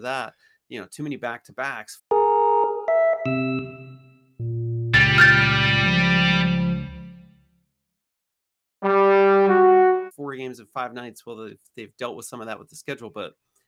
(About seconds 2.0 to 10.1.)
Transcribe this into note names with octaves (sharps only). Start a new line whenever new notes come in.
G#4 A#4
E5
C3 E6
A#2
C#2 G3 A6
F6 G6 A6
F3
G3
F#4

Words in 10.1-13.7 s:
four games in 5 nights. Well, they've, they've dealt with some of that with the schedule, but